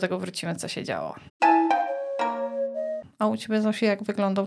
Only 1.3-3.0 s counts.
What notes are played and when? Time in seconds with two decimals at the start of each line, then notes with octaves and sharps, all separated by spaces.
1.42 E4 E5 G#5 A5
1.70 F5 G5
1.87 C#5
2.19 A#3 A#4
2.74 D#5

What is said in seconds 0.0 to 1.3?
tego wrócimy, co się działo.